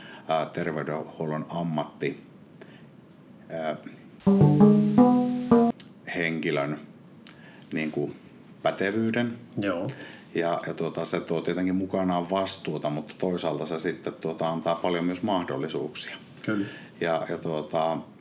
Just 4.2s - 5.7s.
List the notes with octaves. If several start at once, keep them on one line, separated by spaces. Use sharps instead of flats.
G3
D3
G#3
B3
A#3